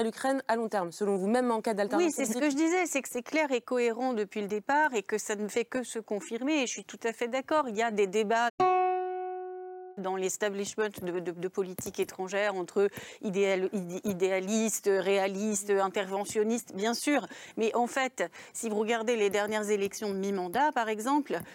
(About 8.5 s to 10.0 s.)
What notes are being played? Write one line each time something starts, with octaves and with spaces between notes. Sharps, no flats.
F#4